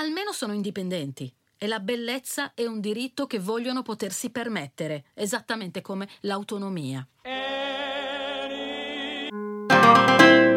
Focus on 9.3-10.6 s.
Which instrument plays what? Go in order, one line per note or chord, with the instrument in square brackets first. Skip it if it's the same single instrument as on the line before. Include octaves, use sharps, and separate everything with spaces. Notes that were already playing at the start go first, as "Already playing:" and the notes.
Already playing: [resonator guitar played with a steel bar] G#3
A#2 G3 C4
A#3
C4
C4
C4 E4